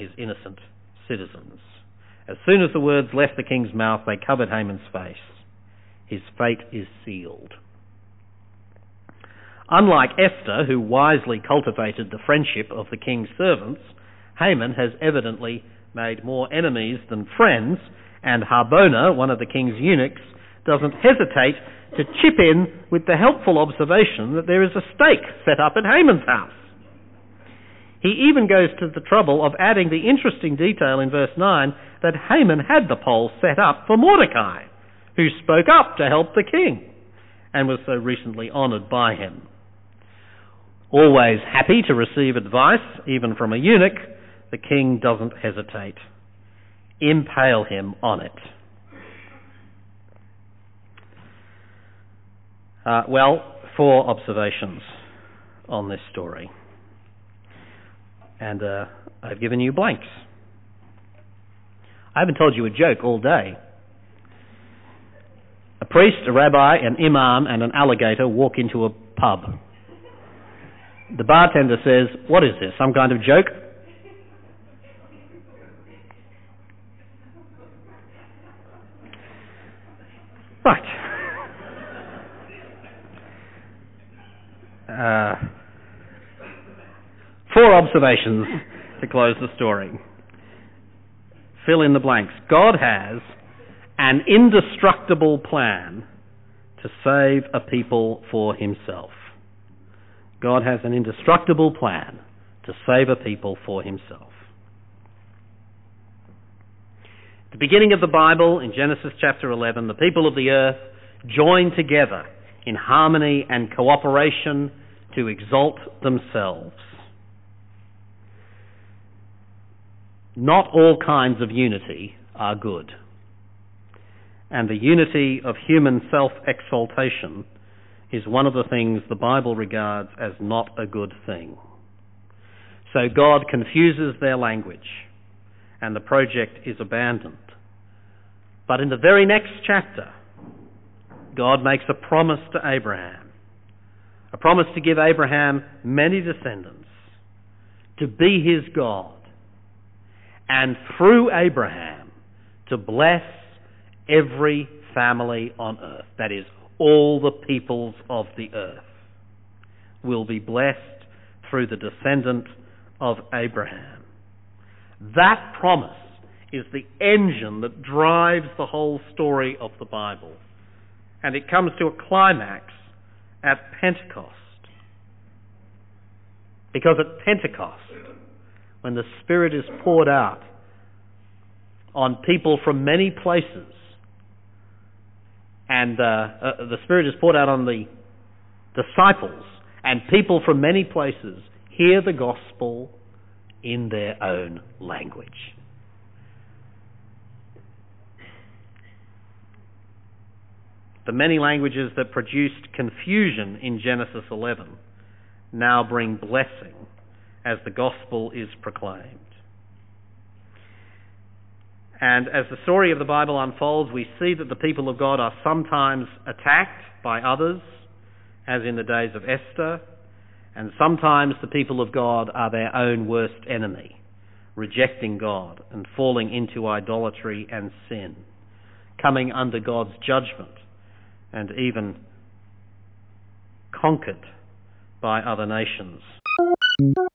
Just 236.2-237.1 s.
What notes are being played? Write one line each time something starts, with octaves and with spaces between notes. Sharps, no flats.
D#6
F4
F#6
C#3
F#4